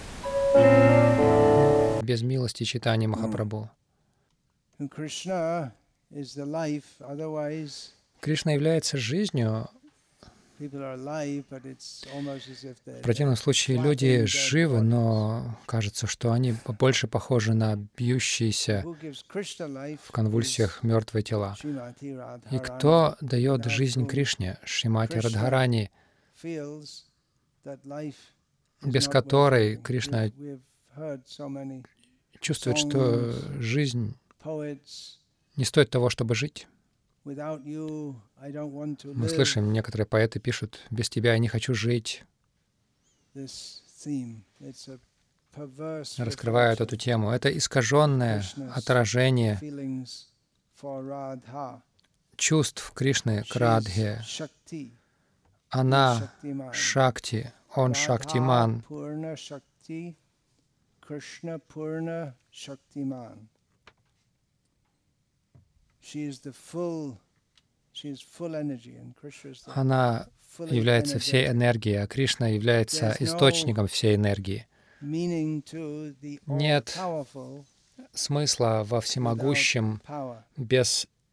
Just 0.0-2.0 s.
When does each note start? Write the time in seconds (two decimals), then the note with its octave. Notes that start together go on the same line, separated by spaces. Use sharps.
0.23 C#5 B5
0.54 A#2 C4 C#4
0.89 D4
1.18 E2 A2 D3 D#4 B6
1.55 C#3 D#4 A#6